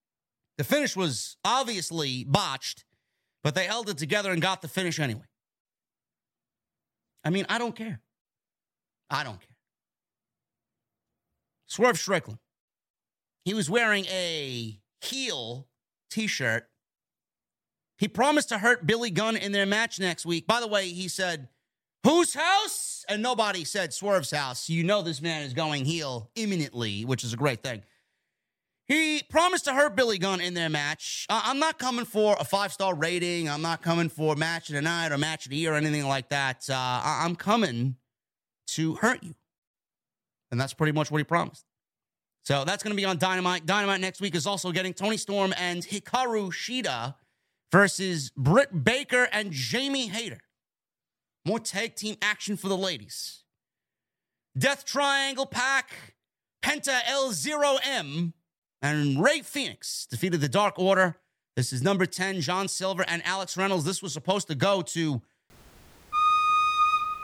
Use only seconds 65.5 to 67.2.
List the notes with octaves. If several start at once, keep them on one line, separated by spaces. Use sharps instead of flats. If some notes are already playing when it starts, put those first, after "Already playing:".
D#6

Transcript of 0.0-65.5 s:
The finish was obviously botched, but they held it together and got the finish anyway. I mean, I don't care. I don't care. Swerve Strickland. He was wearing a heel t shirt. He promised to hurt Billy Gunn in their match next week. By the way, he said, Whose house? And nobody said Swerve's house. You know this man is going heel imminently, which is a great thing. He promised to hurt Billy Gunn in their match. I'm not coming for a five star rating. I'm not coming for match of the night or match of the year or anything like that. Uh, I'm coming to hurt you. And that's pretty much what he promised. So that's going to be on Dynamite. Dynamite next week is also getting Toni Storm and Hikaru Shida versus Britt Baker and Jamie Hayter. More tag team action for the ladies. Death Triangle Pac, Penta L0M, and Rey Fenix defeated the Dark Order. This is number 10, John Silver and Alex Reynolds. This was supposed to go to